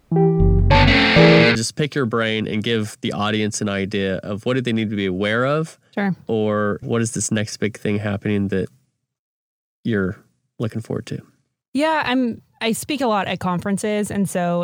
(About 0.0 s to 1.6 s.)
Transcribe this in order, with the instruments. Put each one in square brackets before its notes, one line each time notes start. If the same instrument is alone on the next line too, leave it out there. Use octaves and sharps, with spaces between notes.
[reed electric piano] E3 G4
[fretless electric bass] F#1
[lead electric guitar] D3 B3 [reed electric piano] C#5 A5
[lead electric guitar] A3 C4 [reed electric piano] C#4
[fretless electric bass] E3 [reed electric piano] G#4 A#4 D5
[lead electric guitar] A#2